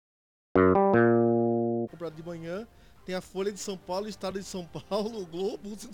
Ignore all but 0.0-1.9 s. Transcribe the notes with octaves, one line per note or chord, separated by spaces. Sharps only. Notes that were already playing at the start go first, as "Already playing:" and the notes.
F#2
G3
A#2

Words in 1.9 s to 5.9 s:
comprar de manhã, tem a Folha de São Paulo, o Estado de São Paulo, o Globo, você não